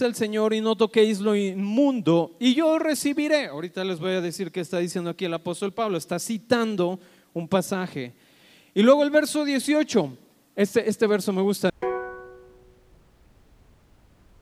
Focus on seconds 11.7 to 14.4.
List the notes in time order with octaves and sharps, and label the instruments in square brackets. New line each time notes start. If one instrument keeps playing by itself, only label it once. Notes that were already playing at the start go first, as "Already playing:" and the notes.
[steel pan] F#4 B4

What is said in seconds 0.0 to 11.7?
el Señor, y no toquéis lo inmundo, y yo recibiré. Ahorita les voy a decir qué está diciendo aquí el apóstol Pablo, está citando un pasaje. Y luego el verso 18, este, este verso me gusta,